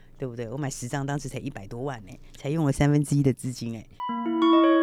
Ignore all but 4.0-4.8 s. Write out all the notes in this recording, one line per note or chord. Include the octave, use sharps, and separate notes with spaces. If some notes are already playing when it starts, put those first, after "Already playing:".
Already playing: B5
A#3
E4
E4 C#6
D#5
E4
C#5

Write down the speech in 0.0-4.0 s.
对不对？我买十张，当时才一百多万呢，才用了三分之一的资金哎，